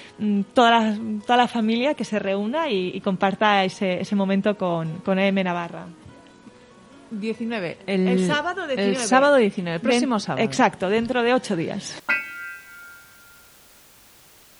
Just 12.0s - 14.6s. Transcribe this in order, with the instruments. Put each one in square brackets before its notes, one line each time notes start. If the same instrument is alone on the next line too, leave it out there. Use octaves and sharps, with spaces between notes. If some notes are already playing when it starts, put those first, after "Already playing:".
[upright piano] F6 G6 B6 C#7 D#7 E7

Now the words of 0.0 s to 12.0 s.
mm, toda la, toda la familia que se reúna y, comparta ese, ese momento con, con EM Navarra. 19. El, sábado 19. El sábado 19, el próximo Den- sábado. Exacto, dentro de ocho días.